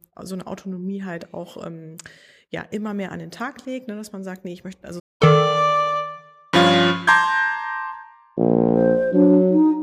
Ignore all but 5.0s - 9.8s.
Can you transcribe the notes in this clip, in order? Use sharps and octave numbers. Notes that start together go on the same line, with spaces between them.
D#3 A4 D5
G2 F3 C#4 F4
A5 A#5 C6 D6 G6 G#6
A#1
C5
F#3 D4
D#4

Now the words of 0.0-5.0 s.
so eine Autonomie halt auch ähm, ja immer mehr an den Tag legt, ne, dass man sagt, nee, ich möchte, also